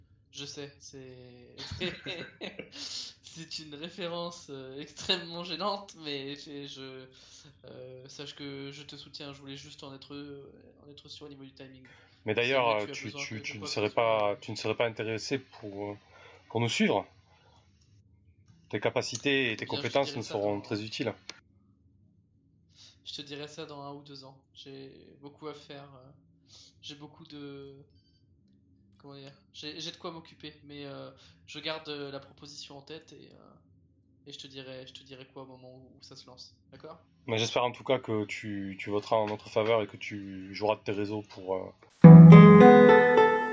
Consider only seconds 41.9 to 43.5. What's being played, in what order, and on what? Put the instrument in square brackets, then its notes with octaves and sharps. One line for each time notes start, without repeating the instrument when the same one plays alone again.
[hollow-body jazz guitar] F#2 [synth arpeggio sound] E3
[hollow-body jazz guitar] G#3
B3
A4
A4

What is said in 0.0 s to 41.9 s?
je sais, c'est c'est une référence euh, extrêmement gênante, mais je, euh, sache que je te soutiens. Je voulais juste en être en être sûr au niveau du timing. Mais d'ailleurs, tu, tu, tu ne serais pas, tu ne serais pas intéressé pour, euh, pour nous suivre. Tes capacités et tes Bien, compétences nous seront dans- très utiles. Je te dirai ça dans un ou deux ans. J'ai beaucoup à faire. euh, J'ai beaucoup de. Comment dire J'ai de quoi m'occuper, mais euh, je garde euh, la proposition en tête et, euh, et je te dirai, je te dirai quoi au moment où, où ça se lance. D'accord? Mais j'espère en tout cas que tu, tu voteras en notre faveur et que tu joueras de tes réseaux pour, euh,